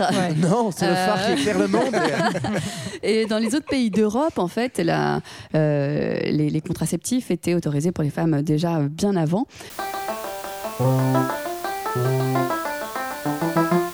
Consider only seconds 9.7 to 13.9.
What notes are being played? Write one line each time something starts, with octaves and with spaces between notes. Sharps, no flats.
G4
G4
A3
G3
G3
A3
B2
C3
D4
E4
D4
F4
G4
A4
B2
C3 G4
G4
F4
E4
D4
A3
C4
D4
D3 C4
E3 D4
E3 E4
F3 F4